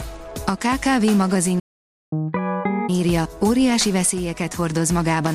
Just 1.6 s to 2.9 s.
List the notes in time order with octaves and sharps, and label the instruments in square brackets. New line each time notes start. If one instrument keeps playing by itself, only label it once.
[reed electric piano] D#3
[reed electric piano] F#3 [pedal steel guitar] B4 D5 G#5
[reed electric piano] G3 [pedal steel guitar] A#3 G#4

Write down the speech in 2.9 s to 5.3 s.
írja, óriási veszélyeket hordoz magában